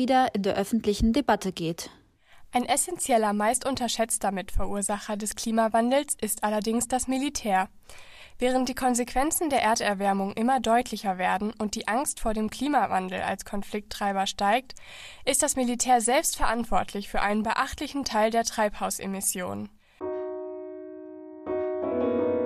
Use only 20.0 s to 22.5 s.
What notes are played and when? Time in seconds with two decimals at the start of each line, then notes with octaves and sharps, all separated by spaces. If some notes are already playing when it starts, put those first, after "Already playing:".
20.01 D#4 F#4
21.46 D#4 F#4
21.82 C#4 E4
21.91 B3
22.00 A#3 C#4
22.19 B3 D#4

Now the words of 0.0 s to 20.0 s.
wieder in der öffentlichen Debatte geht. Ein essentieller, meist unterschätzter Mitverursacher des Klimawandels ist allerdings das Militär. Während die Konsequenzen der Erderwärmung immer deutlicher werden und die Angst vor dem Klimawandel als Konflikttreiber steigt, ist das Militär selbst verantwortlich für einen beachtlichen Teil der Treibhausemissionen.